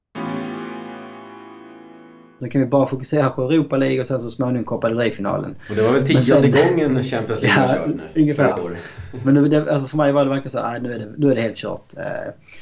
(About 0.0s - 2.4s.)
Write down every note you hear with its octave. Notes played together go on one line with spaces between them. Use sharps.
A2 E3 B3 C#4 F4 G4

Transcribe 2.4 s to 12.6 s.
Nu kan vi bara fokusera på Europa League och sen så småningom Copa del Rey-finalen. Och det var väl tionde gången Champions League ja, kört nu? ungefär. Men nu, det, alltså för mig var det verkligen så att nu, är det, nu är det helt kört. Eh,